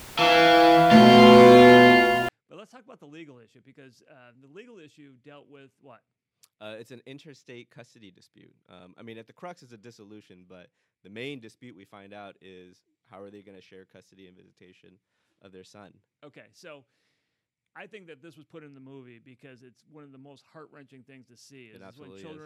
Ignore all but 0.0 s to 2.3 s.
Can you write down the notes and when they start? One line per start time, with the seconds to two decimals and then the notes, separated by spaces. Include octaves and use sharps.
0.19 E3 F5
0.91 B2 A3 F4 A5